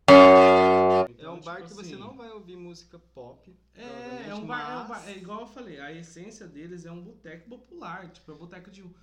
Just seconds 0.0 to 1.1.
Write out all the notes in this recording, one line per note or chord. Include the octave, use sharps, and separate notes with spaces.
F#2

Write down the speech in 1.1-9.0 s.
É Então, um bar tipo que você assim, não vai ouvir música pop. É, é um provavelmente, bar, é um mas- bar. É igual eu falei, a essência deles é um boteco popular. Tipo, é um boteco de.